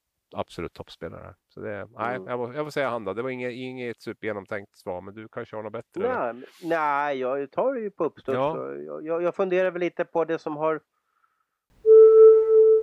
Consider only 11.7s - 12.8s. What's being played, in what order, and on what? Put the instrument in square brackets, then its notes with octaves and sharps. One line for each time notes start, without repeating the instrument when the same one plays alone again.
[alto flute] A4